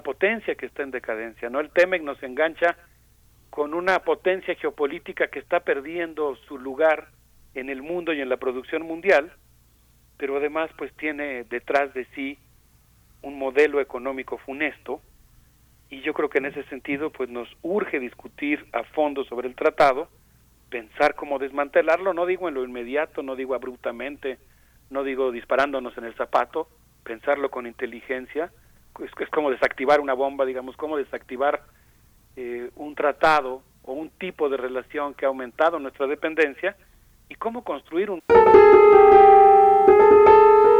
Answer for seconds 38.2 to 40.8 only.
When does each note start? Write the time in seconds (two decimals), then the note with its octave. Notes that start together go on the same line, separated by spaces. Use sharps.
38.30 A#4
38.35 A4
38.46 A4
38.54 G#4
38.73 G#4
38.93 G4
39.12 G4
39.88 G#4
39.99 A4
40.11 G#4
40.26 A4
40.64 A#4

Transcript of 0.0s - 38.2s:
potencia que está en decadencia, ¿no? El TEMEC nos engancha con una potencia geopolítica que está perdiendo su lugar en el mundo y en la producción mundial, pero además pues tiene detrás de sí un modelo económico funesto y yo creo que en ese sentido pues nos urge discutir a fondo sobre el tratado, pensar cómo desmantelarlo, no digo en lo inmediato, no digo abruptamente, no digo disparándonos en el zapato, pensarlo con inteligencia, es, es como desactivar una bomba, digamos, como desactivar eh, un tratado o un tipo de relación que ha aumentado nuestra dependencia y cómo construir un